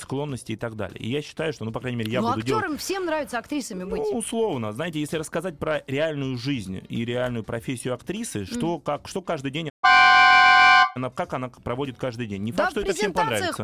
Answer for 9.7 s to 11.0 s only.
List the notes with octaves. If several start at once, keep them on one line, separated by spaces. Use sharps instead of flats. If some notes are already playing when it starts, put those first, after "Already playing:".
F#5 G5 C6 D6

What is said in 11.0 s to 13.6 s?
она, как она проводит каждый день. Не да, факт, в что это всем понравится.